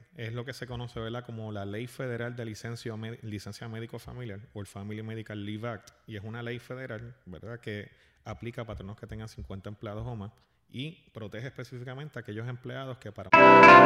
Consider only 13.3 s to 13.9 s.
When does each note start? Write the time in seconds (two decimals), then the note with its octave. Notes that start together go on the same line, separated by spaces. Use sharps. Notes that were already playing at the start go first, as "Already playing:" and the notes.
13.33 C3 E3 G3 D4 E4
13.63 E4
13.68 F4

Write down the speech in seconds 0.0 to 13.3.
es lo que se conoce ¿verdad? como la Ley Federal de Licencia, Licencia Médico Familiar o el Family Medical Leave Act. Y es una ley federal ¿verdad? que aplica a patronos que tengan 50 empleados o más y protege específicamente a aquellos empleados que para